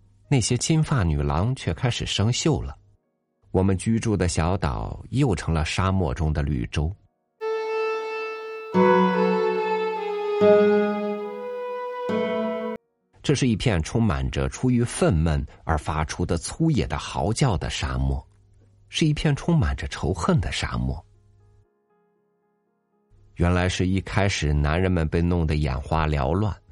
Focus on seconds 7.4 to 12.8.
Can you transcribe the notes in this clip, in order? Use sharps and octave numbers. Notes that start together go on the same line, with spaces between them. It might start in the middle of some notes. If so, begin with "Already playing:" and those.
Already playing: A4
F#3 B4
A4
A4
G#4
G#3
B4
A3